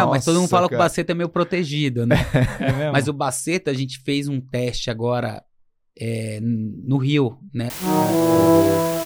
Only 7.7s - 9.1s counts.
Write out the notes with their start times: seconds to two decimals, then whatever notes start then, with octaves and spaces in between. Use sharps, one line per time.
7.80 F#3
7.86 D#3 D#4
7.97 A#2
8.08 E3 E4
8.14 A#2
8.30 G2
8.47 G2
8.64 E3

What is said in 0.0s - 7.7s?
Não, mas todo mundo fala que o. Baceto é meio protegido, né? É mesmo? Mas o Baceto, a gente fez um teste agora é, no Rio, né?